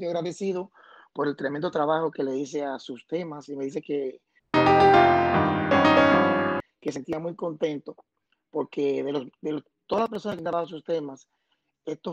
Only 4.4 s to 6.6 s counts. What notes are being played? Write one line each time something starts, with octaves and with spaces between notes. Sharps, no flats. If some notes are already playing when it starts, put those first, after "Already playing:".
F1 F2 C3 D#4
G4
G4
F1 F2 C3 F4
G#1 G2 D#3
G#1 G2 D#3 C#4
D#4
C#4
G#1 G2 F3